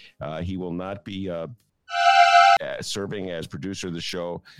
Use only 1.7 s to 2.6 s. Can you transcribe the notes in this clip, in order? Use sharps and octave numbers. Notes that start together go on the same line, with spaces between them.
F5 G5 E6 F#6